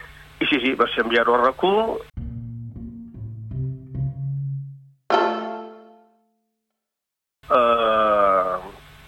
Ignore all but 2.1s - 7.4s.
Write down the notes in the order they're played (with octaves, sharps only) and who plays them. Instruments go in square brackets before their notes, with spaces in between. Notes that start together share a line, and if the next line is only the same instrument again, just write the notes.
[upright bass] A#2
A#3
A2
C3
C#3
[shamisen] A3 F4 A4